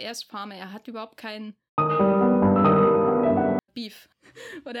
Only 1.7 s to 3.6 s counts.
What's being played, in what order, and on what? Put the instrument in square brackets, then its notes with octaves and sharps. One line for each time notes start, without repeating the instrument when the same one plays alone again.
[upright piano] D#3 D#6
G3
B3
G2
E6
D#3 D#6
G3
B3
E5
G2
F#5